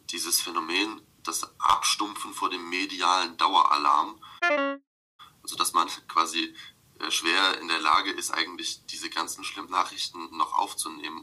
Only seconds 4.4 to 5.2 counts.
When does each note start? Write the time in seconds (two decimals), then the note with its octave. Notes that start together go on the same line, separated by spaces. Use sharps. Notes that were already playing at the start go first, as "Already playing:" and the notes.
4.42 F4
4.50 D4
4.57 C#4